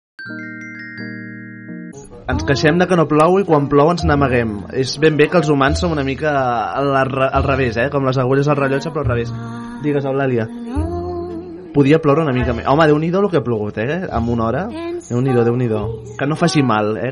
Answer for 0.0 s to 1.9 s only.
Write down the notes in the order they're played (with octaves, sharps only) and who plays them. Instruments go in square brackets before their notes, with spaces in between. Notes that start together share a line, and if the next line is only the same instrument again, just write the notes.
[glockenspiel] G6
[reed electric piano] A#2 G3 A#3 D#4 [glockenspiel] F6
[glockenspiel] C7
A#6
C7
G#6
A#6
[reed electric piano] A#2 G3 A#3 D#4 [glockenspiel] G#6
[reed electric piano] F3 A#3 D#4